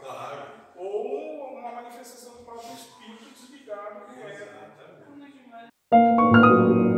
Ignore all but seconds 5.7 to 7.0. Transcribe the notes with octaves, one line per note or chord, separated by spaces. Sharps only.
A#3 F5
A#3
C#6
A#2 F6
D#6
F#3
F#3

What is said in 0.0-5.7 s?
Claro. Ou uma manifestação do próprio espírito desligado com que na casa?